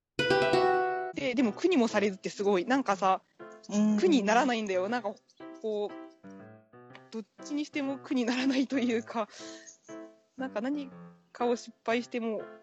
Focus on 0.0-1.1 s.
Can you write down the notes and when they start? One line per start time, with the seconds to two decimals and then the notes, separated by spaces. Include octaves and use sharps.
0.19 B4
0.30 G4
0.42 E5
0.53 F#4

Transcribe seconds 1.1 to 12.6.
で、でも苦にもされずってすごい、なんかさ、苦にならないんだよ。なんか、こう、どっちにしても苦にならないというか、なんか何かを失敗しても、